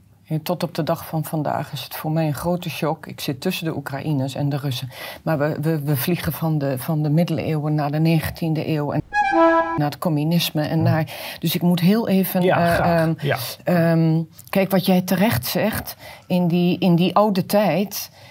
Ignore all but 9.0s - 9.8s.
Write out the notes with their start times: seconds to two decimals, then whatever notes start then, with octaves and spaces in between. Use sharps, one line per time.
9.13 G#5
9.23 G5
9.34 E4